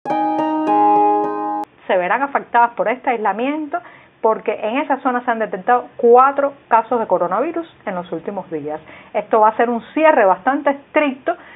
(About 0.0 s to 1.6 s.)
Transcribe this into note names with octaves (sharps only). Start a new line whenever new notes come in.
D#4 G5 G#5
D#4 A#5
G#3 G#5
G#3
D#4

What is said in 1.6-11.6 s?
se verán afectadas por este aislamiento porque en esa zona se han detectado cuatro casos de coronavirus en los últimos días. Esto va a ser un cierre bastante estricto